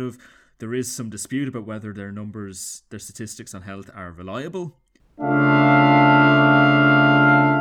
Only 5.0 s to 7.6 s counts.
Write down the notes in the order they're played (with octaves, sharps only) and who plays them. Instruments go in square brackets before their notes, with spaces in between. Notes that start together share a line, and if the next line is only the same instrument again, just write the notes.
[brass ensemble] C#3 A3 D4 F4 E5 F5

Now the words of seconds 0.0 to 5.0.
of. There is some dispute about whether their numbers, their statistics on health are reliable.